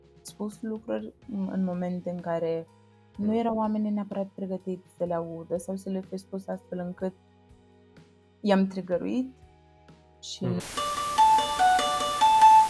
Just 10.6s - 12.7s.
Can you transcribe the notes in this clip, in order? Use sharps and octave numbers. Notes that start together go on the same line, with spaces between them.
D5
D5
A5
D5
F#5
D5
D5
A5
A5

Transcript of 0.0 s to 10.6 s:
spus lucruri în momente în care nu erau oamenii neapărat pregătiți să le audă sau să le fi spus astfel încât i-am trigăruit și Mhm.